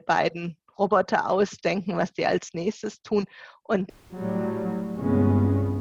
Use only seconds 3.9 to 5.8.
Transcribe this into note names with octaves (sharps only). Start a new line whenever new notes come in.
A2 F#3 G3
G1 C2 G2 G#3 B3 C#4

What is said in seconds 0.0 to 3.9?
beiden Roboter ausdenken, was die als nächstes tun und